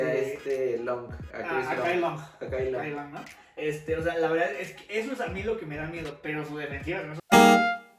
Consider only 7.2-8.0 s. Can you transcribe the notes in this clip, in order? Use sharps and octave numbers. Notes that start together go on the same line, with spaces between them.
G3 A#3 D#4 G#4 F5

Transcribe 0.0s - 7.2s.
a este Long, a a- Chris a Long. Kyle Long. A Kyle Long. ¿no? Este, o sea, la verdad es que eso es a mí lo que me da miedo, pero su defensiva se me hace